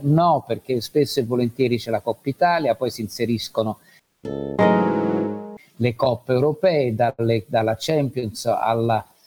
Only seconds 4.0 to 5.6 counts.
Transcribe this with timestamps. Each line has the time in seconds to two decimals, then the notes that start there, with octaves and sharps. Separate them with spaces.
4.25 C#2 A4
4.59 G#2 C#3 E3 F#3 G#3 A3 A#4 D#5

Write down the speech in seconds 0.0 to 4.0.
No, perché spesso e volentieri c'è la Coppa Italia, poi si inseriscono